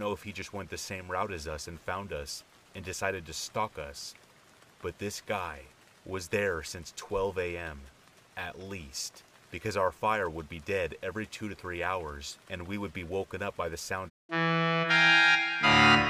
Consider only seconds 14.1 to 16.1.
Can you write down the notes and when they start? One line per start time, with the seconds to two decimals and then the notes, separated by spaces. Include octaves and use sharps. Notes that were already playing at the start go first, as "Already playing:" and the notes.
14.31 E3
14.89 F5 G5 G#5 A#5
15.63 D2 A2 F5 B5 D#6 F6